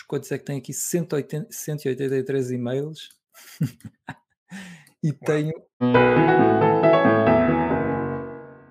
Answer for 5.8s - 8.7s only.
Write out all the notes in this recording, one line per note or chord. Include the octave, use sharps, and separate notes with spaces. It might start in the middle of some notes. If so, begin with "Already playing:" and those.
Already playing: B2
B1 B4
E3
F#4
A2
E3 A4
E3 E5
C#5
A2
E2 E5
E3
F#1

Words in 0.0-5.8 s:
Quantos é que tem aqui? 180, 183 e-mails. e tenho.